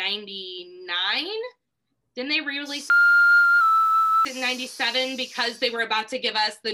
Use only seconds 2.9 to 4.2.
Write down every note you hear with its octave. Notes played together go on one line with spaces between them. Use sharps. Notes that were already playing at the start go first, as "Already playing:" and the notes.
Already playing: F6
E6